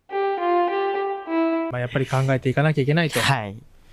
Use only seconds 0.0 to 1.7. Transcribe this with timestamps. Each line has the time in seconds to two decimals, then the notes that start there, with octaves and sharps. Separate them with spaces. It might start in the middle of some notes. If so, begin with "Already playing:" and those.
0.11 G4
0.39 F4
0.70 G4
1.28 E4